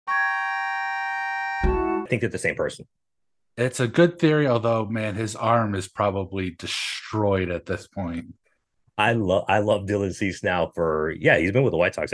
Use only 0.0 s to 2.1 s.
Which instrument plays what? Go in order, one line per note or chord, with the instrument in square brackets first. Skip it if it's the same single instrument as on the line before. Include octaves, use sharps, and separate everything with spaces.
[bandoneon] G5 A#5 [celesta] C#6 G#6
[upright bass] G#3 [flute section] E4 F#4 A5